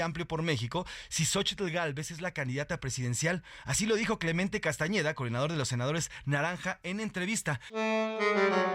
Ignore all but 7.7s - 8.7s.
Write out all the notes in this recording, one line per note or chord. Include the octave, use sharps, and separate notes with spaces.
A3
G#3
G3
F#3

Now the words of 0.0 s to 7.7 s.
Amplio por México si Xochitl Galvez es la candidata presidencial. Así lo dijo Clemente Castañeda, coordinador de los senadores Naranja, en entrevista.